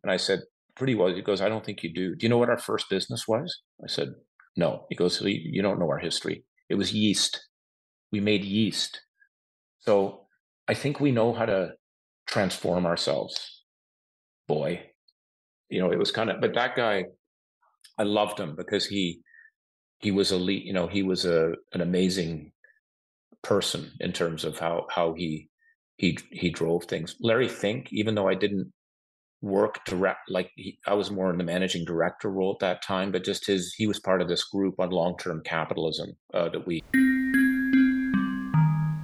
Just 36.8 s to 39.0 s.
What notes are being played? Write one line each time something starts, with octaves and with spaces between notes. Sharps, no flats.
C4 A#6
C4 G#6
C4
G3
D#3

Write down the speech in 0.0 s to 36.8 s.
And I said, pretty well. He goes, I don't think you do. Do you know what our first business was? I said, no. He goes, you don't know our history. It was yeast. We made yeast. So I think we know how to transform ourselves boy. You know, it was kind of, but that guy, I loved him because he, he was elite, you know, he was a, an amazing person in terms of how, how he, he, he drove things. Larry Fink, even though I didn't work direct, like he, I was more in the managing director role at that time, but just his, he was part of this group on long-term capitalism uh, that we